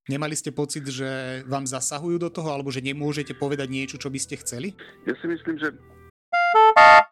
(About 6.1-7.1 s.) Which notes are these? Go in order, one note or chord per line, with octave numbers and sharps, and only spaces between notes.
F5
A4
D#5 F5 A5 C#6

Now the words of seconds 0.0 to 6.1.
Nemali ste pocit, že vám zasahujú do toho, alebo že nemôžete povedať niečo, čo by ste chceli? Ja si myslím, že